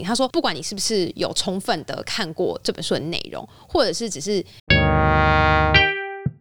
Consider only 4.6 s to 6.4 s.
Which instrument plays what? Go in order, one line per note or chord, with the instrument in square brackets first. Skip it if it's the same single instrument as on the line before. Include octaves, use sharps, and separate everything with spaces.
[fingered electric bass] D2 G2 B2 [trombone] D#3 [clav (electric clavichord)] C#5
[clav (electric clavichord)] G4 G5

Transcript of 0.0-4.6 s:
他说，不管你是不是有充分的看过这本书的内容，或者是只是，